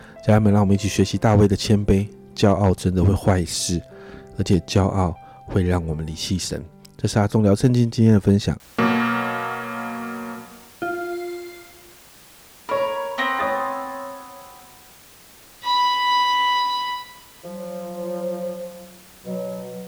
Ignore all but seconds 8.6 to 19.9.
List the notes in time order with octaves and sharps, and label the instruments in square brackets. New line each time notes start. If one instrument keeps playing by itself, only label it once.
[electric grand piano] B2 F#3 A#3
[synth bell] F4
[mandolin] A#4 [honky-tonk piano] C#5 B5
[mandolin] B3 C4 A#5
[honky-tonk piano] C#5 D#6 A6
[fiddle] B5
[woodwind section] F3 F#3
B2 F#3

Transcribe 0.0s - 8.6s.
家人们，让我们一起学习大卫的谦卑。骄傲真的会坏事，而且骄傲。会让我们离弃神。这是阿忠聊圣经今天的分享。